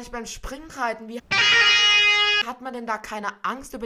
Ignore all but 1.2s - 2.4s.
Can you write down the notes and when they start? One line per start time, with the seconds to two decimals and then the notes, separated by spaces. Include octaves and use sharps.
1.32 G4
1.38 A#4
1.41 G#4
1.52 A#4
1.61 G#4